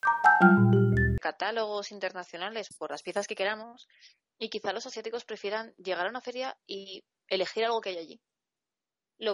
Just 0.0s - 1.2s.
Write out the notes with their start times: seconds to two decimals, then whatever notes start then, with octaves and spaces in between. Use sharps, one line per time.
0.03 A#5 D6 G6
0.24 F#5 G#5 A5 E6 G6
0.41 F#3 G3 F4 G5 F6
0.57 A#2
0.73 G4 F6
0.92 D2 A6